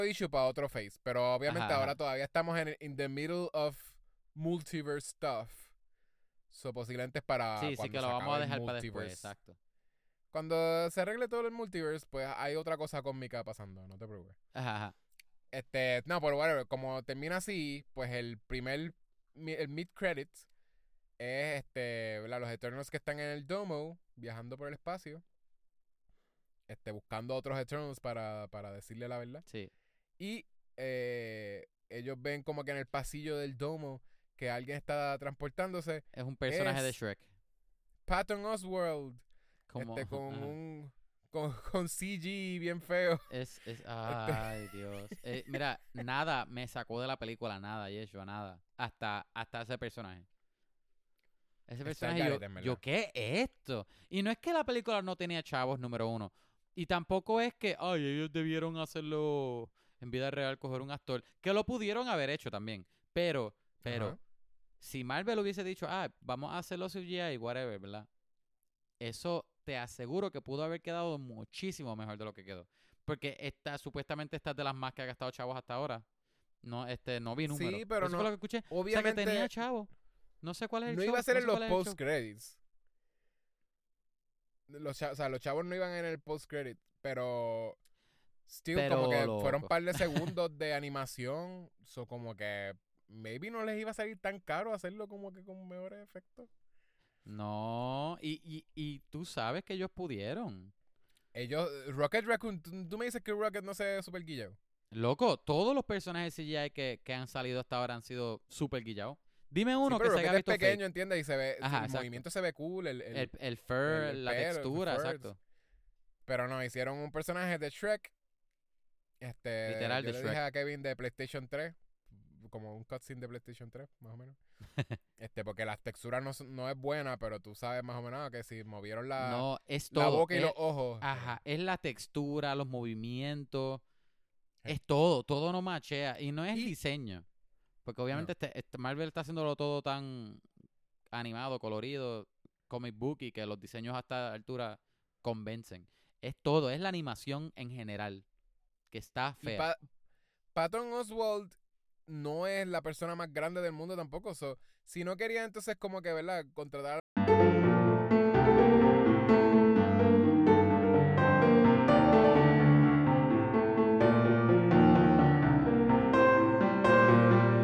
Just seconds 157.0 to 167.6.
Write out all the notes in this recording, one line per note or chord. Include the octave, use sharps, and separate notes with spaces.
G2
A4
F3
A#2
A3
A3
C2 G4
A4
A#3 G4
C3
A2
A3
A3
G2
A#3
D#3
G2 A4
G2
A#4
D3
F2 C5
A#3
C3
D#2 D5
A3
D5
D3
D2
D2
C3
A2
A3
A3
A#2 D5
A#2
F3
D#2
D#2
D3
C2
A#3
C3
A2 C5
A2
G3
A#2 C5
A#2
G3